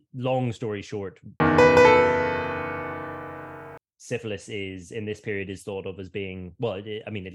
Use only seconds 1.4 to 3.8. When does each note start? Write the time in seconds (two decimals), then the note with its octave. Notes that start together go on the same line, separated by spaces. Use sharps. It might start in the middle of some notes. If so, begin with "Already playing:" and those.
Already playing: F#1 E2 D#3
1.58 B4
1.77 B4
1.85 A4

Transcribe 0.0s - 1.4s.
long story short